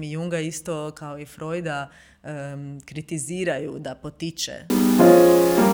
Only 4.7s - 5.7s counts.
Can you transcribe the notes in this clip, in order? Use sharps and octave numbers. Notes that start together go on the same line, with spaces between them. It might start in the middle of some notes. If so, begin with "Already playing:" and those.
Already playing: G3 B3 D#4 G#4
F3 G#3 C#4 F4
G3 A#3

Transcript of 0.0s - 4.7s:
i Junga isto kao i Freuda, em, kritiziraju da potiče